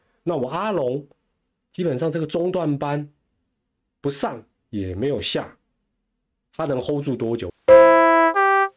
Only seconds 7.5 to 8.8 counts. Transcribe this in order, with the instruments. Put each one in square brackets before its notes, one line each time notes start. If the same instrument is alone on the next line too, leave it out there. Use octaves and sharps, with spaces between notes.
[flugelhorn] E4 [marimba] C5
[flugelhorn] G4